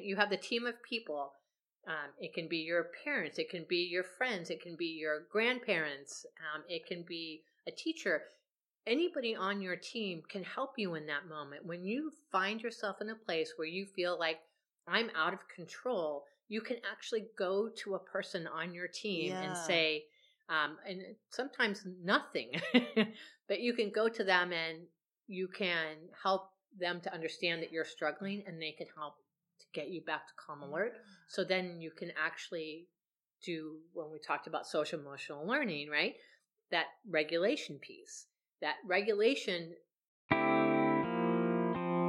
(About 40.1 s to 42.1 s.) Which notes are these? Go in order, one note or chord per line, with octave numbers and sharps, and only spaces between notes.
D3 A3 C4 E4 G4
F3 A#3
F3 C4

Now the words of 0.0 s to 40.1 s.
You have the team of people. Um, it can be your parents, it can be your friends, it can be your grandparents, um, it can be a teacher. Anybody on your team can help you in that moment. When you find yourself in a place where you feel like I'm out of control, you can actually go to a person on your team Yeah. and say, um, and sometimes nothing, but you can go to them and you can help them to understand that you're struggling and they can help to get you back to calm alert. So then you can actually do when we talked about social emotional learning, right? That regulation piece. That regulation